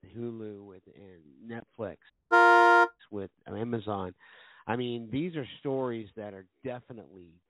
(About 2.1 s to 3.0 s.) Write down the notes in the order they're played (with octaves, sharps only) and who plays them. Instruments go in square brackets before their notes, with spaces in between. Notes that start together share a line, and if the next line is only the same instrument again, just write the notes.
[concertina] F4 A#4